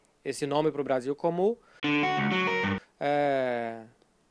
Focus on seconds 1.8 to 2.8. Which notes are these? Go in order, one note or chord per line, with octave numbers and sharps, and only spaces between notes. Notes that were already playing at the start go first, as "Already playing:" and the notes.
D3
F#4
C#2
F#3
A#4
G2